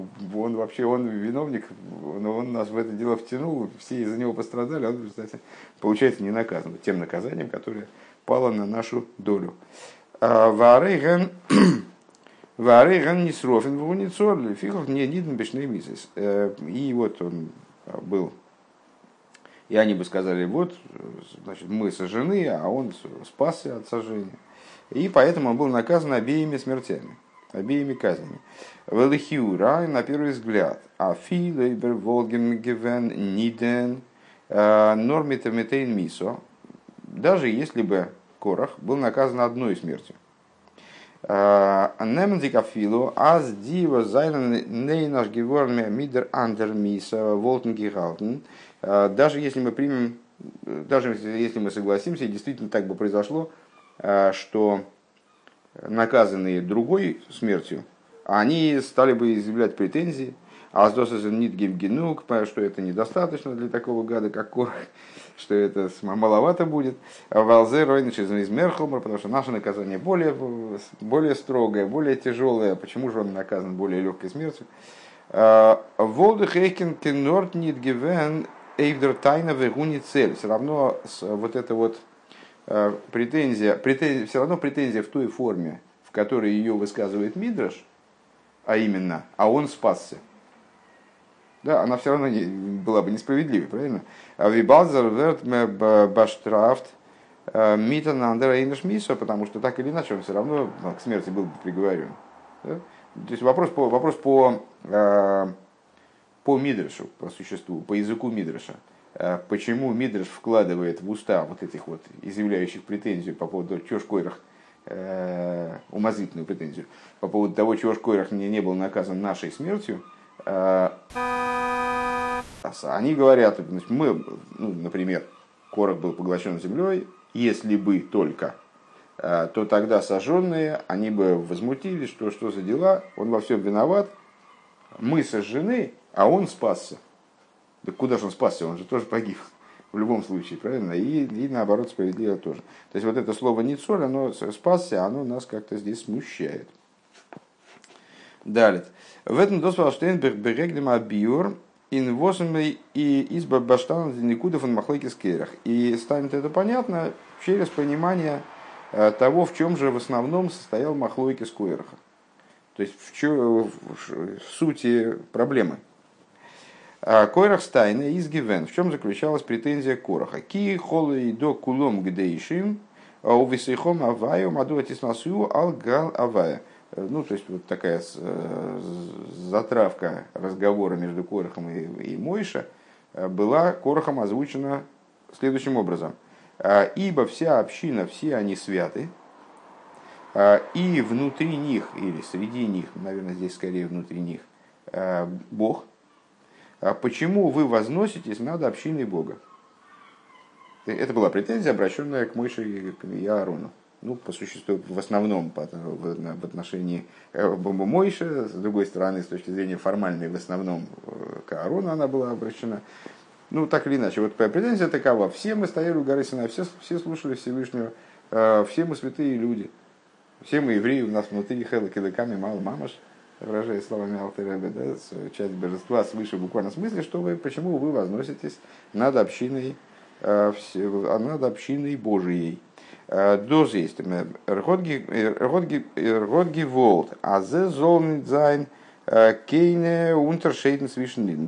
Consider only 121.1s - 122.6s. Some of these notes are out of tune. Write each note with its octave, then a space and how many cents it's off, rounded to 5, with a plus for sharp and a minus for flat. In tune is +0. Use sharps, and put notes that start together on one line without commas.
B3 +0 G5 +0 D#6 +0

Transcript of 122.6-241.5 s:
они говорят, значит, мы, ну, например, Корах был поглощен землей, если бы только, то тогда сожженные, они бы возмутились, что что за дела, он во всем виноват, мы сожжены, а он спасся. Да куда же он спасся? Он же тоже погиб. В любом случае, правильно? И, и наоборот, справедливо тоже. То есть вот это слово «ницоль», оно спасся, оно нас как-то здесь смущает. Далее. В этом досвал Штейнберг береглим абиур ин восемь и изба баштан никуда фон махлойки скерах. И станет это понятно через понимание э, того, в чем же в основном состоял махлойки скуэраха. То есть в, чё, в сути проблемы. А, Койрах стайна из Гивен. В чем заключалась претензия Короха? Ки холы до кулом гдейшим, а у висейхом аваю маду атисмасу ал гал авая. Э, ну, то есть вот такая э, затравка разговора между Корохом и, и Мойша э, была Корохом озвучена следующим образом. Ибо вся община, все они святы, и внутри них, или среди них, наверное, здесь скорее внутри них, Бог– а почему вы возноситесь над общиной Бога? Это была претензия, обращенная к Мойше и Аарону. Ну, по существу, в основном в отношении э, Мойши, с другой стороны, с точки зрения формальной, в основном э, к Аарону она была обращена. Ну, так или иначе, вот претензия такова. Все мы стояли у горы Сина, все, все слушали Всевышнего, э, все мы святые люди, все мы евреи, у нас внутри Кедеками мало мамаш выражаясь словами Алтеребе, да, часть божества свыше в буквальном смысле, что вы, почему вы возноситесь над общиной, э, над общиной Божией. Э, Доз есть. Ргодги волт. А зе золнит зайн э, кейне унтершейден свишнлин.